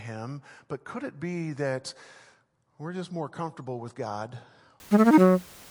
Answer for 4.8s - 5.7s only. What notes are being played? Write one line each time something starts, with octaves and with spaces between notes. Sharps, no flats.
G#3
A3
A#3
D#4
F#3